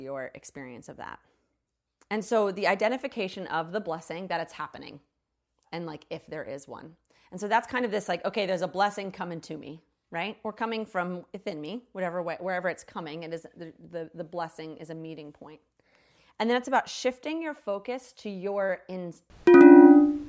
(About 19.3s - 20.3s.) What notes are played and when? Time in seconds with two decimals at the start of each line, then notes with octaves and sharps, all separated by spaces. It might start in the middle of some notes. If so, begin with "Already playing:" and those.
19.47 F4
19.54 C#4
19.61 D4